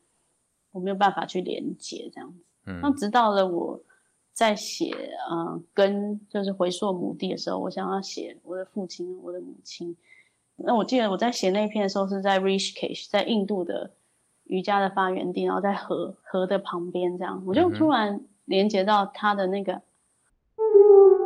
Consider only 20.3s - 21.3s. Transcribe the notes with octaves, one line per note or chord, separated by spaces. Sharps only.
A4
G#4
G4
G#4
G4
F#4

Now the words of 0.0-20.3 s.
我没有办法去连接这样子。嗯，那直到了我。在写，嗯、呃，跟就是回溯母地的时候，我想要写我的父亲、我的母亲。那我记得我在写那篇的时候是在 Rishikesh，在印度的 瑜伽的发源地，然后在河河的旁边，这样我就突然连接到他的那个